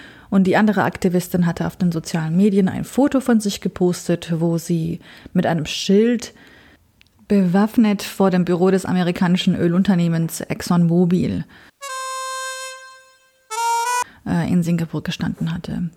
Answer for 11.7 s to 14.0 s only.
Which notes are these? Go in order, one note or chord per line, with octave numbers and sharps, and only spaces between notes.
C#5
C5
A4
A#4
B4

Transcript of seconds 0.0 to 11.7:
Und die andere Aktivistin hatte auf den sozialen Medien ein Foto von sich gepostet, wo sie mit einem Schild bewaffnet vor dem Büro des amerikanischen Ölunternehmens ExxonMobil